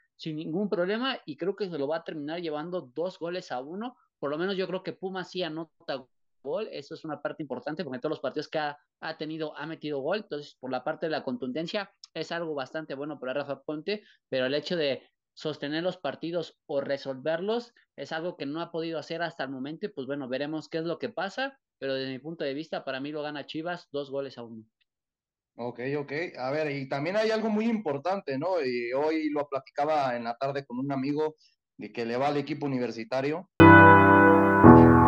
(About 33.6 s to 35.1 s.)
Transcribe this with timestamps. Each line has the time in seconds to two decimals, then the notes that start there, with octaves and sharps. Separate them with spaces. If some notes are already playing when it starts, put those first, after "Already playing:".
Already playing: G2 E3 B4
34.64 E2 B2